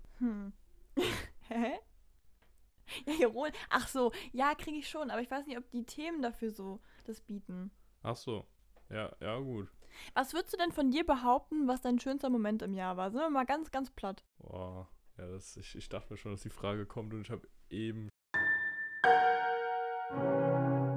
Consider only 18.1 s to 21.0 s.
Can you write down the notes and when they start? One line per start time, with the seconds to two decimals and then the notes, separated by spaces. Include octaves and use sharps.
18.34 A6
19.04 A#4 F#5 G6
20.11 C3 E3 C#4